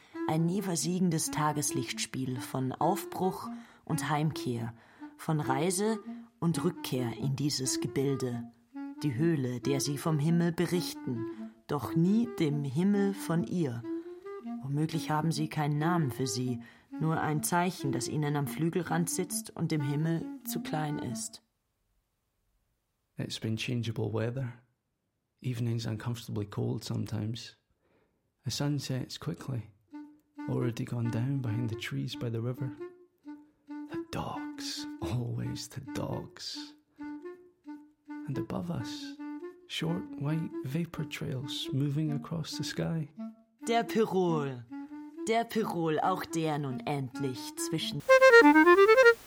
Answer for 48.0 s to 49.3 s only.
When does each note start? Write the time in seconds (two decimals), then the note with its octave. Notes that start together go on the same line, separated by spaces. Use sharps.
48.09 C5
48.20 C5
48.31 A#4
48.43 D4
48.53 D#4
48.65 F4
48.76 G4
48.87 A4
48.96 C5
49.04 A#4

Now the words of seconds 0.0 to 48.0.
Ein nie versiegendes Tageslichtspiel von Aufbruch und Heimkehr, von Reise und Rückkehr in dieses Gebilde. Die Höhle, der sie vom Himmel berichten, doch nie dem Himmel von ihr. Womöglich haben sie keinen Namen für sie, nur ein Zeichen, das ihnen am Flügelrand sitzt und dem Himmel zu klein ist. It's been changeable weather. Evenings uncomfortably cold sometimes. The sun sets quickly, already gone down behind the trees by the river. The dogs, always the dogs. And above us, short white vapor trails moving across the sky. Der Pirol. Der Pirol, auch der nun endlich zwischen